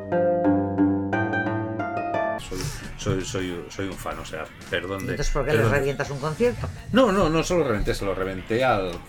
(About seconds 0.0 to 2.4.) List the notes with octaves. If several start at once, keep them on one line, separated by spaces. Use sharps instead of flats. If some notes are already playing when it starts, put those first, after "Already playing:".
Already playing: G2 D#5
F3
G2
G2
A2 G5
G5
A2
A2 F5
D#5
A3 D5